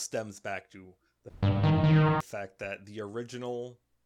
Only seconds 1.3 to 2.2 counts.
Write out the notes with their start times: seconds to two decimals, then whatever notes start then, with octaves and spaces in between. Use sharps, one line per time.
1.43 G2
1.63 D#3
1.84 D#3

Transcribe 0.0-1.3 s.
stems back to the